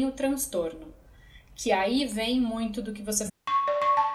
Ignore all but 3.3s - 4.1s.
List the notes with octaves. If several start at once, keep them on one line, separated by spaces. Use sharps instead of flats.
C#6
D5
C#6
A5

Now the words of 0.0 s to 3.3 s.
o transtorno. Que aí vem muito do que você uhum.